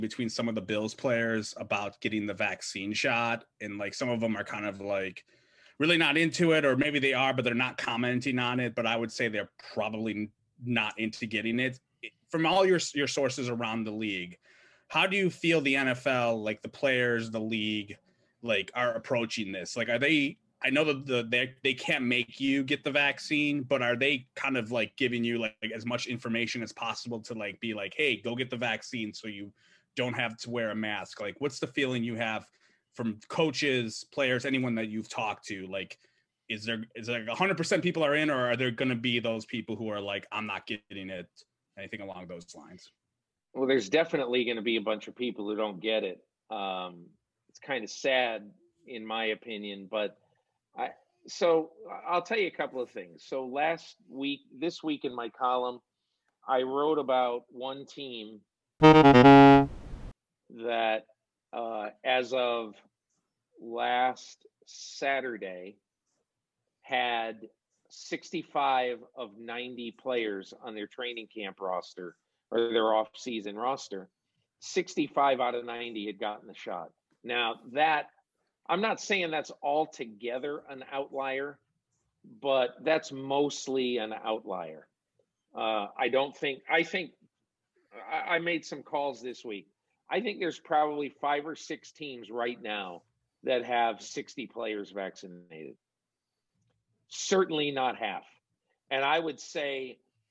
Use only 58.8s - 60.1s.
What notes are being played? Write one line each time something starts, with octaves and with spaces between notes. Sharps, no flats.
D#3
D#3
C#3
B2
C#3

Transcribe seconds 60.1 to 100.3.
that, uh, as of last Saturday, had 65 of 90 players on their training camp roster or their off-season roster 65 out of 90 had gotten the shot. Now, that I'm not saying that's altogether an outlier, but that's mostly an outlier. Uh, I don't think, I think I, I made some calls this week. I think there's probably five or six teams right now that have 60 players vaccinated. Certainly not half. And I would say